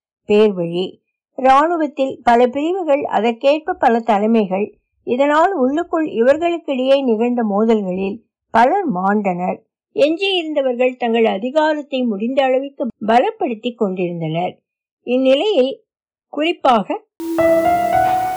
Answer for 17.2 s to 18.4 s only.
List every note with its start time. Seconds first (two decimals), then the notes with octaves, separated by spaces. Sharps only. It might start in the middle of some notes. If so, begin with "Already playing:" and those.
Already playing: E4
17.38 E5
17.65 F5
17.93 F#5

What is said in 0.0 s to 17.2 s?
பேர்வழி. இராணுவத்தில் பல பிரிவுகள் அதற்கேற்ப பல தலைமைகள் இதனால் உள்ளுக்குள் இவர்களுக்கிடையே நிகழ்ந்த மோதல்களில் பலர் மாண்டனர். எஞ்சியிருந்தவர்கள் தங்கள் அதிகாரத்தை முடிந்த அளவுக்கு பலப்படுத்திக் கொண்டிருந்தனர். இந்நிலையில் குறிப்பாக